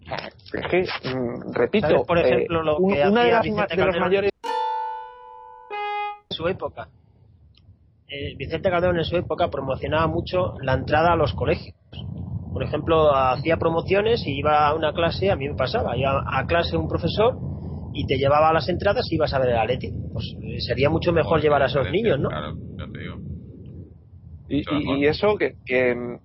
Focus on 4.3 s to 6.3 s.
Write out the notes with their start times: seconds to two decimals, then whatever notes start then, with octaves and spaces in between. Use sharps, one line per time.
4.44 A#4 B4 A5
5.71 G#4